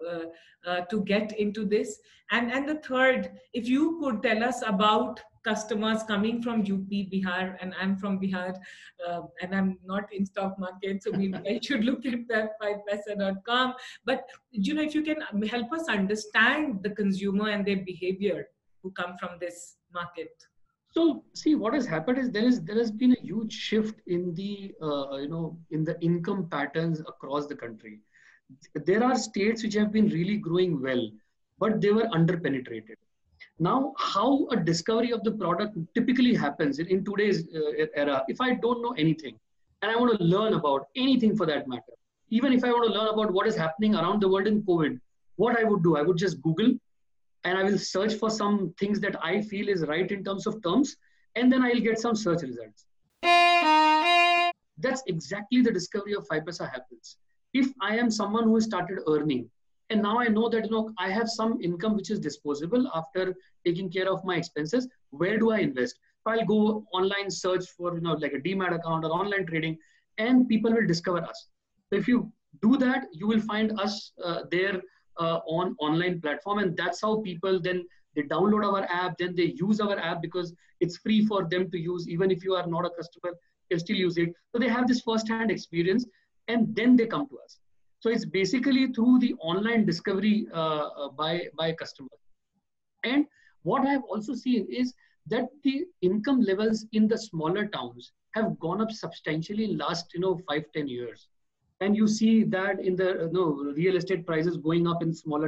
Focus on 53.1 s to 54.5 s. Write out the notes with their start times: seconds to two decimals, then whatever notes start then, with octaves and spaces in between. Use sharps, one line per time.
53.24 F4
53.65 D#4
54.05 F4